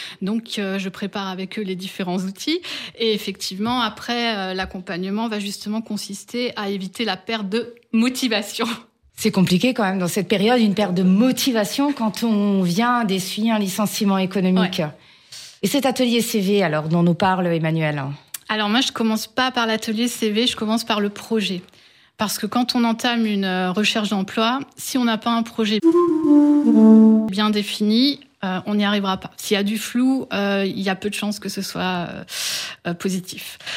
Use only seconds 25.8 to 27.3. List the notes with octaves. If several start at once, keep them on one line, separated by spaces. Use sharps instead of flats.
E4
F4
D#4
D4
A#3
A3